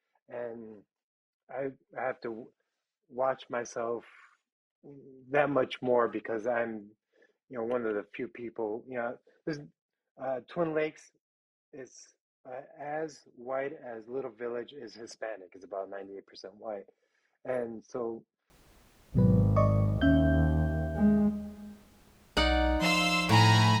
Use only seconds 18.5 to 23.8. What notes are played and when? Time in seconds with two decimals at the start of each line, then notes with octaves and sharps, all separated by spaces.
19.15 G#1 B2 F#3 B4
19.56 D5 D#5 C#6
20.01 D#2 C#4 E5 G6
20.96 G#3
22.37 B1 D#4 D5 F#5
22.81 F3 F5 C6 E6
23.29 A2 G#5 A#5 B5